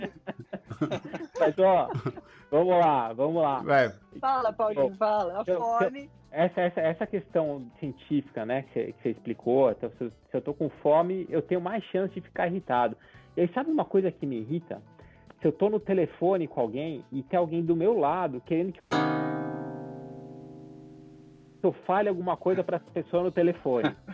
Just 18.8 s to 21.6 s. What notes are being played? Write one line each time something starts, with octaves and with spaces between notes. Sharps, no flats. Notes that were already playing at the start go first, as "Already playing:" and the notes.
C3 D#3 A#3 B3 C#4 D#4